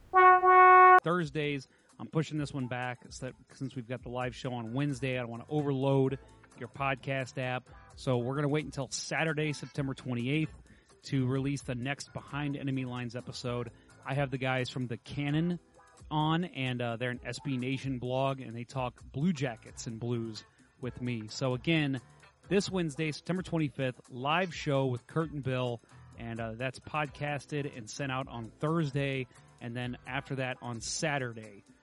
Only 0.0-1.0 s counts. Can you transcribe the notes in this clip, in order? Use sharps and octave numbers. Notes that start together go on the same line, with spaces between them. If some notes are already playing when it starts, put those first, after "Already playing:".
F#4
F#4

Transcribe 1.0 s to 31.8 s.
Thursdays. I'm pushing this one back so that, since we've got the live show on Wednesday. I don't want to overload your podcast app, so we're going to wait until Saturday, September 28th, to release the next behind enemy lines episode. I have the guys from the Cannon on, and uh, they're an SB Nation blog, and they talk Blue Jackets and blues with me. So again, this Wednesday, September 25th, live show with Kurt and Bill, and uh, that's podcasted and sent out on Thursday, and then after that on Saturday,